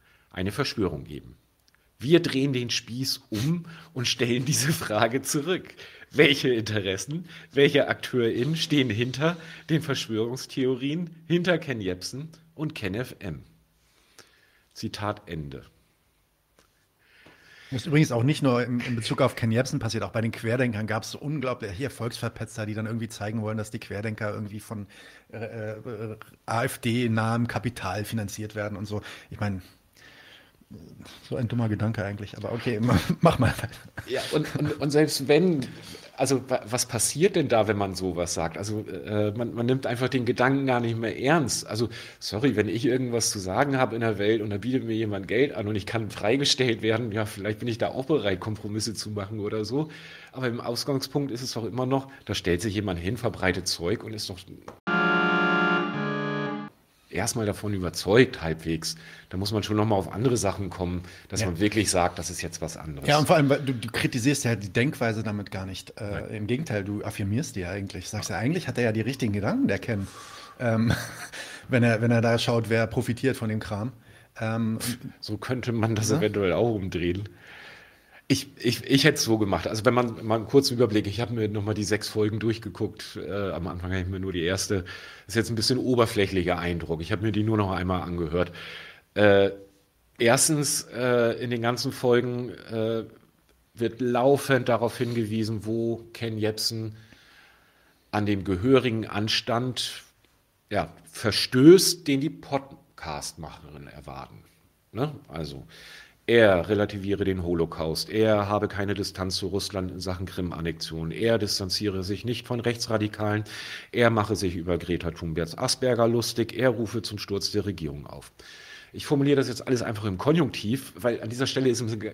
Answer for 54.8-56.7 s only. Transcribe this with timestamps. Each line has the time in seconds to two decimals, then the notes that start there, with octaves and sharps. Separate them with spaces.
54.87 F3 F#3 G#3 D4 F4
55.93 D3 G#3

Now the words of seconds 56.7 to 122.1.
erstmal davon überzeugt, halbwegs. Da muss man schon nochmal auf andere Sachen kommen, dass ja. man wirklich sagt, das ist jetzt was anderes. Ja, und vor allem, du, du kritisierst ja die Denkweise damit gar nicht. Äh, Im Gegenteil, du affirmierst die ja eigentlich. Sagst ja, eigentlich hat er ja die richtigen Gedanken, der Ken. Ähm, wenn, er, wenn er da schaut, wer profitiert von dem Kram. Ähm, so könnte man das ja? eventuell auch umdrehen. Ich, ich, ich hätte es so gemacht. Also wenn man mal einen kurzen Überblick, ich habe mir nochmal die sechs Folgen durchgeguckt. Äh, am Anfang habe ich mir nur die erste. Das ist jetzt ein bisschen oberflächlicher Eindruck. Ich habe mir die nur noch einmal angehört. Äh, erstens, äh, in den ganzen Folgen äh, wird laufend darauf hingewiesen, wo Ken Jebsen an dem gehörigen Anstand ja, verstößt, den die Podcastmacherinnen erwarten. Ne? Also er relativiere den Holocaust, er habe keine Distanz zu Russland in Sachen Krim-Annexion, er distanziere sich nicht von Rechtsradikalen, er mache sich über Greta Thunbergs Asperger lustig, er rufe zum Sturz der Regierung auf. Ich formuliere das jetzt alles einfach im Konjunktiv, weil an dieser Stelle ist es